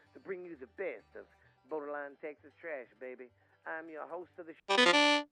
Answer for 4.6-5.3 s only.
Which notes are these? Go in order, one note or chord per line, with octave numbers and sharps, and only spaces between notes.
G3
B3
F3
D4